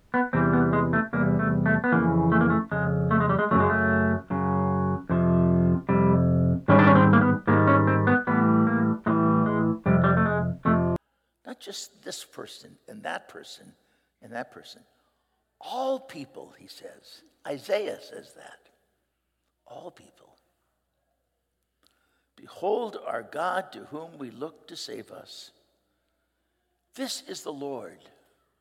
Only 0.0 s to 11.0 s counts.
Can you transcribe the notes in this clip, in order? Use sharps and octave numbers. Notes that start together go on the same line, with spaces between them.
B3
E2 C3 E3 G3 C4
B3
G#3
A3
E2 C3 G3 A#3
A3
A3
B3
F2 C#3 E3 A#3
A3
A#3
A3
F2 C#3 G#3
A3
G#3
G3
G#3
F#2 C#3 F#3 A3
G#3
A3
F#2 C#3 F#3
F2 C3 F3
F2 C3 G3
G#2 D#3 G3 C#4
D4
C#4
C4
A#3
B3
G#2 D#3 G3 A#3
C#4
C4
B3
A2 E3 G3 B3
A#3
A2 E3 G3 G#3
G#3
F2 C3 G3
G3
A3
G#3
F2 C3 F3 A3